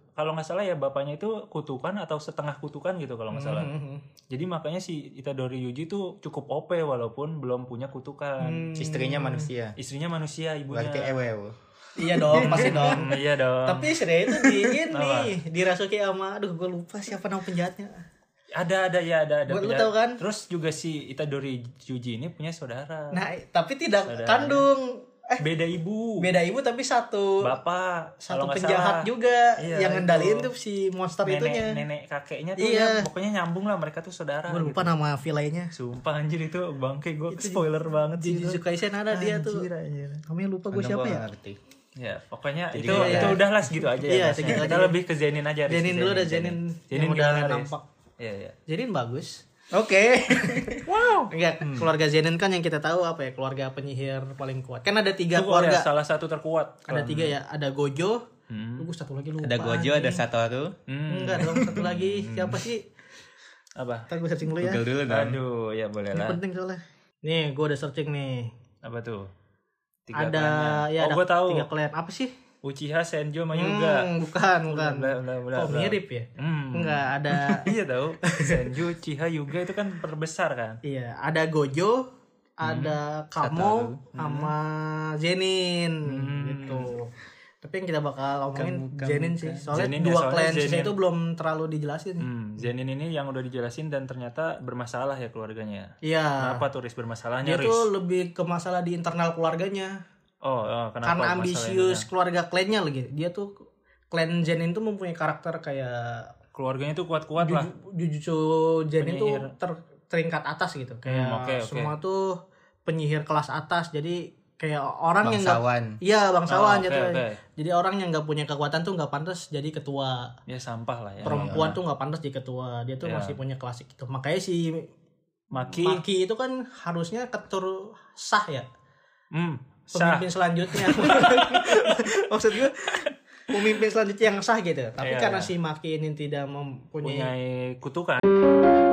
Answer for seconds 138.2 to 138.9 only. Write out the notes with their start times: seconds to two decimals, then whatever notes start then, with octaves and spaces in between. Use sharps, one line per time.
138.23 G3
138.42 C#4
138.63 F4